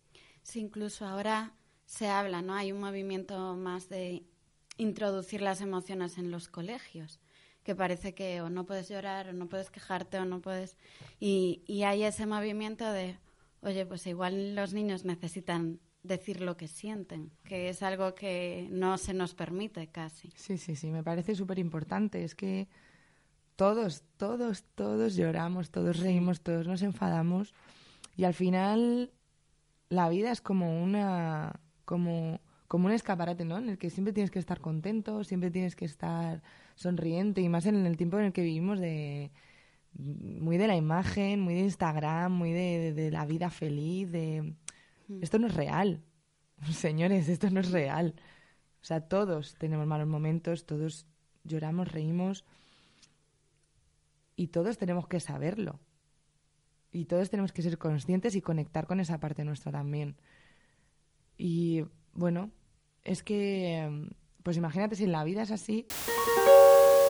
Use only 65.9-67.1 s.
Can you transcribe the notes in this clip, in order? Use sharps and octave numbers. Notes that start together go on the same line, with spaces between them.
A#4
C#6
A#4
G4
C#5